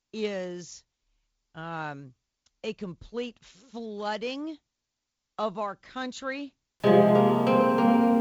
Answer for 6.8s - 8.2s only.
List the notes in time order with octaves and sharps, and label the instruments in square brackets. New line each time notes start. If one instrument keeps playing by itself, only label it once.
[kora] C3 F3 G#3
A#3
C4
A#3